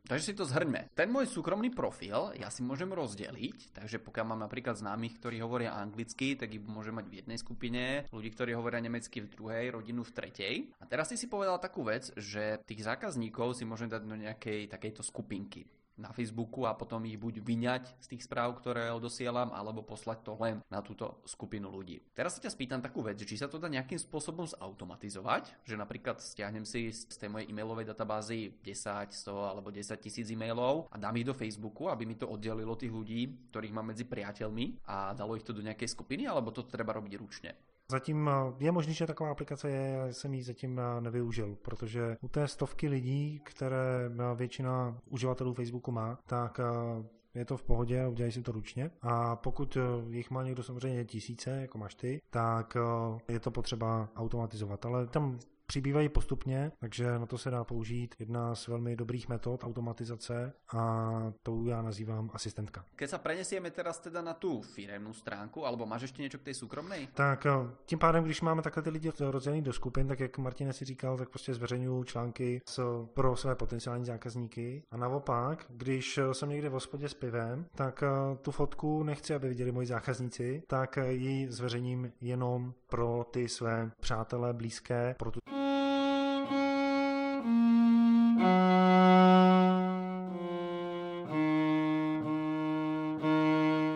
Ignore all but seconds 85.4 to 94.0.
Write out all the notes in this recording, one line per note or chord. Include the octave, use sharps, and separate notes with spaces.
C#4
C#4
A#3
F#3
F3
D#3
D#3
D#3